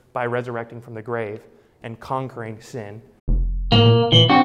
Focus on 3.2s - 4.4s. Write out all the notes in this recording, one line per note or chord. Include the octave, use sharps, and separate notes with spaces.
F1
A2 A#3
A#2
A#2 E3
C4 D4 F#4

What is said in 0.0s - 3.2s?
by resurrecting from the grave and conquering sin.